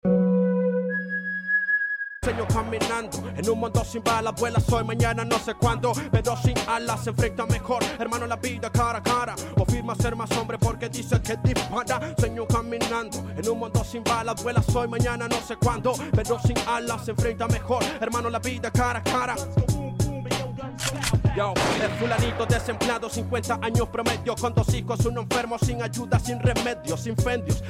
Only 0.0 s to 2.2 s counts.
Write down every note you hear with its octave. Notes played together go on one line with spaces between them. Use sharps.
F#3 B4
G#6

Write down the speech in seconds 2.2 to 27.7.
Señor caminando en un mundo sin balas, vuela hoy, mañana no sé cuándo. Pero sin alas se enfrenta mejor, hermano, la vida cara a cara. O firma ser más hombre porque dice que dispara. Señor caminando en un mundo sin balas, vuela hoy, mañana no sé cuándo. Pero sin alas se enfrenta mejor, hermano, la vida cara a cara. sun's out. El fulanito desempleado, 50 años promedio, con dos hijos, uno enfermo, sin ayuda, sin remedio, sin incendios.